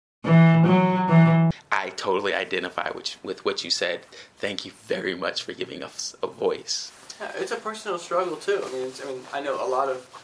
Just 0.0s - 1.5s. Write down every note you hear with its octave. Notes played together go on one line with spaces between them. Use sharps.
E3
F#3
E3